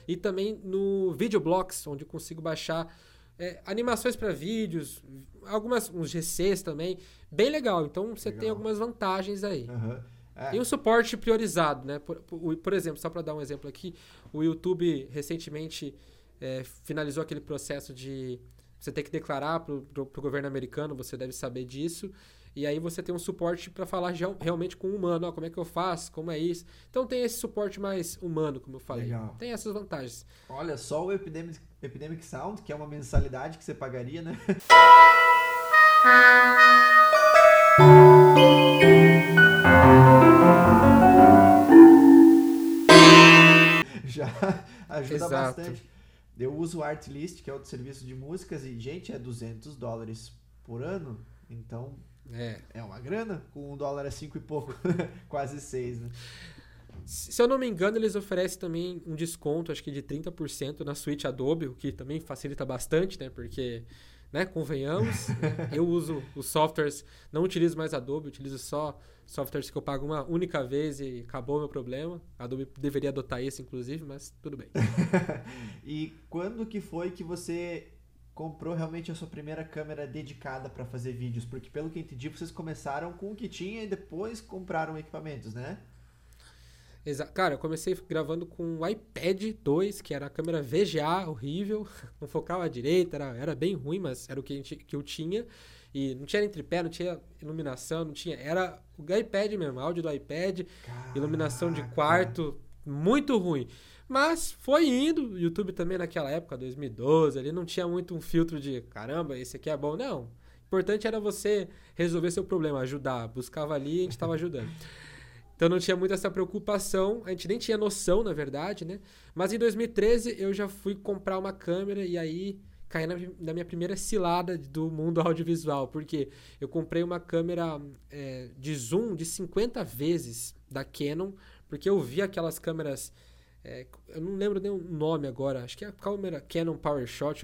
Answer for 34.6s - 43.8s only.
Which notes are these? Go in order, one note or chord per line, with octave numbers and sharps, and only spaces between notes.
A#4 B4 E5 B5
D#5
B3
D#5
D#5 D6 F#6
D#5 E5 E6 G#6 B6 C#7
D3 F#4 A5 B5
D4 C5 D#7 F#7 G7
E3 G4 A#6 C#7 D#7
F#6
F2
C3
C4
E4
F3
F#1
C#4
F#4
G2
C#4 D#4 E4
E3 D#4 F#4